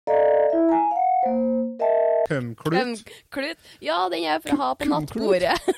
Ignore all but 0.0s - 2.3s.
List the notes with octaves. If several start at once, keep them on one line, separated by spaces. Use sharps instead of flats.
A4 D5 D#5 F5 A#5
E4 E5
G#5 A#5
F5 F#5
A#3 C5
A#4 D#5 E5 G5 A5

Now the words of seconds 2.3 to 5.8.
Kumklut? Kumklut? Ja, den er for å ha på nattbordet.